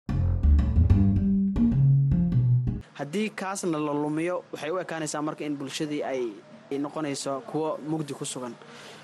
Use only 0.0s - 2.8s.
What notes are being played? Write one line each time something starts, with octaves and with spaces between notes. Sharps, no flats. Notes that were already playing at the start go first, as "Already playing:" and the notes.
F1
D2
A2
E2
G2
G3
A#3
C#3
F3
B2
G#3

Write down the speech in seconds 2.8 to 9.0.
Haddii kaasna la lumiyo waxay u ekaanaysaa marka in bulshadii ay noqonayso kuwo mugdi ku sugan.